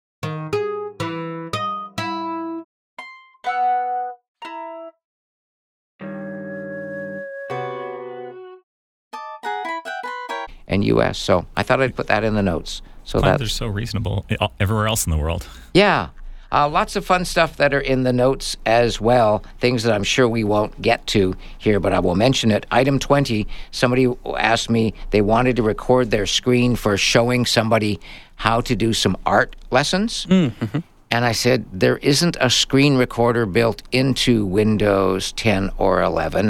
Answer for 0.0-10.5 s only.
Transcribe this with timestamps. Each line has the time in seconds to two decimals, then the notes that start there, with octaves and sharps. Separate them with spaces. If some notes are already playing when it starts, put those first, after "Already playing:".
0.23 D#3
0.53 G#4
1.00 E3
1.53 D#5
1.98 E4
2.99 C6
3.44 B3 F#5 E6
4.42 E4 A#5
6.01 G2 D#3 G3 C#5
7.50 C3 B3 F#4
9.13 D#5 A5 D6
9.43 G#4 F#5 A#5
9.65 E4 B5
9.85 E5 F#5 G5
10.03 B4 A5 C6
10.29 E4 A#4 C#5 G5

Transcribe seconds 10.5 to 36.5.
and U.S. So I thought I'd put that in the notes. So that they're so reasonable eh, everywhere else in the world. yeah. Uh, lots of fun stuff that are in the notes as well. Things that I'm sure we won't get to here, but I will mention it. Item 20 somebody asked me they wanted to record their screen for showing somebody how to do some art lessons. Mm, mm-hmm. And I said, there isn't a screen recorder built into Windows 10 or 11.